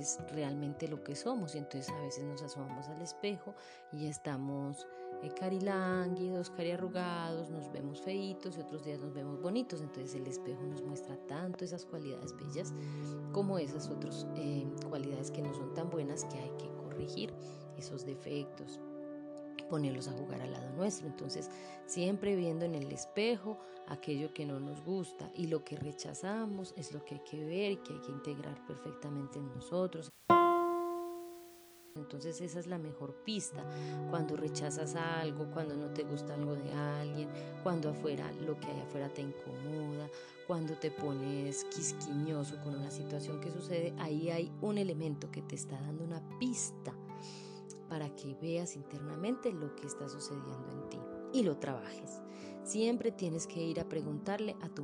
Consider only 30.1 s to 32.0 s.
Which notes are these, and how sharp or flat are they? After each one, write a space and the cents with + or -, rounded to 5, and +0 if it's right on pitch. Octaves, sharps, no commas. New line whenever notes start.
F4 -15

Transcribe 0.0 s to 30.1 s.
es realmente lo que somos. Y entonces a veces nos asomamos al espejo y estamos eh, carilánguidos, cariarrugados, nos vemos feitos y otros días nos vemos bonitos. Entonces el espejo nos muestra tanto esas cualidades bellas como esas otras eh, cualidades que no son tan buenas que hay que corregir esos defectos ponerlos a jugar al lado nuestro. Entonces, siempre viendo en el espejo aquello que no nos gusta y lo que rechazamos es lo que hay que ver y que hay que integrar perfectamente en nosotros.